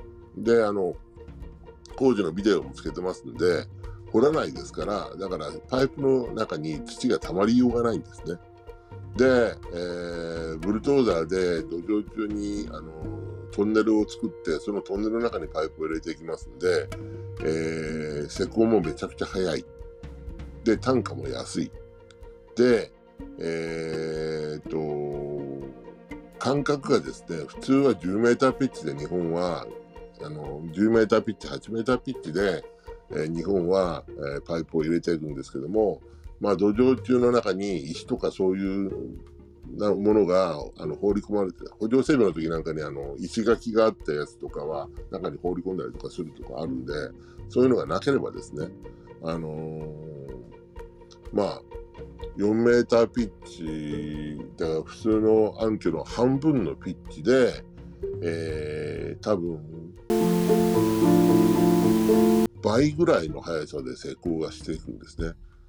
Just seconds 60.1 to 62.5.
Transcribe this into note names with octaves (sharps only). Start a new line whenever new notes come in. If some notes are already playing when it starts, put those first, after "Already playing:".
Already playing: A3 F4
F3
A3 F4
A2
F3 D4 F4
A2
F3 D4 F4
A2
A3 F4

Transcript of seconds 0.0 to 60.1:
で、あの、工事のビデオもつけてますんで、掘らないですから、だからパイプの中に土が溜まりようがないんですね。で、えー、ブルトーザーで土壌中に、あの、トンネルを作って、そのトンネルの中にパイプを入れていきますんで、えー、施工もめちゃくちゃ早い。で、単価も安い。で、えー、っと、間隔がですね、普通は10メーターピッチで日本は、あの、10メーターピッチ、8メーターピッチで、え、日本は、え、パイプを入れていくんですけども、まあ土壌中の中に石とかそういうなものがあの放り込まれて、補助整備の時なんかにあの石垣があったやつとかは中に放り込んだりとかするとかあるんで、そういうのがなければですね、あのー、まあ、4メーターピッチ、だから普通の暗渠の半分のピッチで、えー、多分